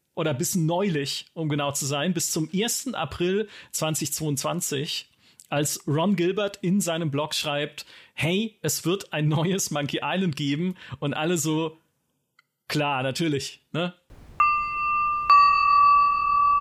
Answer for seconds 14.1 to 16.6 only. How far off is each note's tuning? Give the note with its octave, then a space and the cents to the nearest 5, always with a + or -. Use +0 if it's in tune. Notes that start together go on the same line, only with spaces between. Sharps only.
D6 +25
D6 -35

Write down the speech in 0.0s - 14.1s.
oder bis neulich, um genau zu sein, bis zum 1. April 2022, als Ron Gilbert in seinem Blog schreibt, hey, es wird ein neues Monkey Island geben und alle so, klar, natürlich, ne?